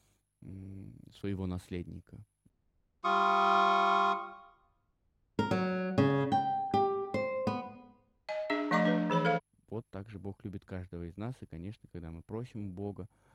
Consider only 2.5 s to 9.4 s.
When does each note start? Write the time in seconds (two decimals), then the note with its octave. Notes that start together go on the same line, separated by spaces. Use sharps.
3.04 G3 F4 C#6 D#6
5.39 A#4
5.51 F#3
5.98 C#3
6.32 G5
6.74 G4
7.14 C5
7.47 B3
8.29 D#5 G#5
8.50 D4 G#4 E5
8.71 F3 A3 D5 D#5 A#5 D6
8.85 D4 B4
9.10 E3 G#4 C#5 B5
9.25 A4 C5 F5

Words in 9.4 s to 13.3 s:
Вот так же Бог любит каждого из нас, и, конечно, когда мы просим Бога,